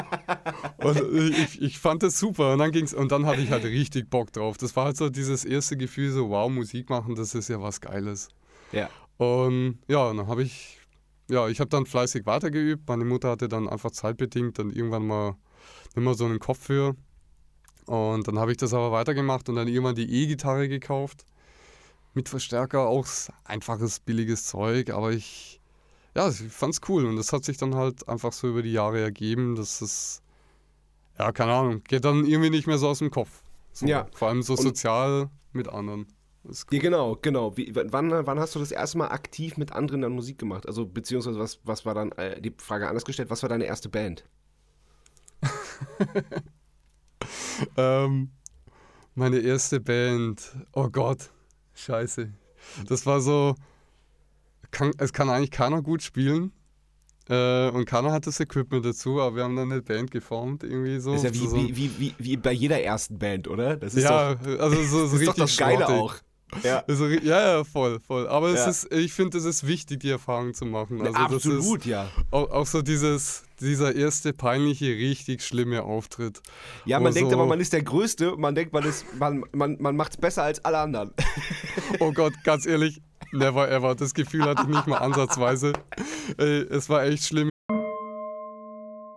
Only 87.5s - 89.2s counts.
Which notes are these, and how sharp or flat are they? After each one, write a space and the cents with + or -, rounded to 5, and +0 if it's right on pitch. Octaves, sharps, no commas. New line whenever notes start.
A3 +0 D#5 +5 C6 +15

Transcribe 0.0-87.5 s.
und ich, ich fand das super. Und dann ging's, und dann hatte ich halt richtig Bock drauf. Das war halt so dieses erste Gefühl, so wow, Musik machen, das ist ja was Geiles. Ja. Und ja, dann habe ich, ja, ich habe dann fleißig weitergeübt. Meine Mutter hatte dann einfach zeitbedingt dann irgendwann mal nicht mehr so einen Kopf für. Und dann habe ich das aber weitergemacht und dann irgendwann die E-Gitarre gekauft. Mit Verstärker, auch einfaches, billiges Zeug, aber ich, ja, ich fand's cool und das hat sich dann halt einfach so über die Jahre ergeben, dass es, ja, keine Ahnung, geht dann irgendwie nicht mehr so aus dem Kopf. So, ja. Vor allem so sozial mit anderen. Ja, genau, genau. Wie, wann, wann hast du das erste Mal aktiv mit anderen dann Musik gemacht? Also, beziehungsweise, was, was war dann, äh, die Frage anders gestellt, was war deine erste Band? ähm, meine erste Band. Oh Gott, scheiße. Das war so, kann, es kann eigentlich keiner gut spielen. Äh, und keiner hat das Equipment dazu, aber wir haben dann eine Band geformt, irgendwie so. Das ist ja wie, so wie, wie, wie, wie bei jeder ersten Band, oder? Das ist ja, doch, also so, so das ist doch das Geile auch. Ja. Also, ja, ja, voll, voll. Aber ja. es ist, ich finde, es ist wichtig, die Erfahrung zu machen. Also, Absolut, ist ja. Auch, auch, so dieses, dieser erste peinliche, richtig schlimme Auftritt. Ja, man denkt so, aber, man ist der Größte. Man denkt, man, ist, man, man, man macht es besser als alle anderen. Oh Gott, ganz ehrlich, never ever. Das Gefühl hatte ich nicht mal ansatzweise. es war echt schlimm.